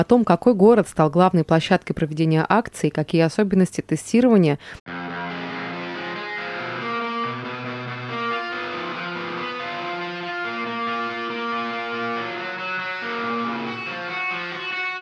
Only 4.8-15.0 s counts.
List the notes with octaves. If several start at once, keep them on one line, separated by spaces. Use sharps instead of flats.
F2
F2
G#3
F2
F3
G#3
G#3
F3
B2
A#3
A#3
B2
B2
B2
B2
A#3
F4
B3
F3
F3
B3
B3
F4
F3
F4
F4
A#3
A#3
F4
A#3
A#3
F4
A#3
F4
F#3
F#3
F#3
F#3
A#3
A#2
C#3
F#4
F3
F#4
F3
F#4
F#4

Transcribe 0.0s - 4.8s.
о том, какой город стал главной площадкой проведения акции акций, какие особенности тестирования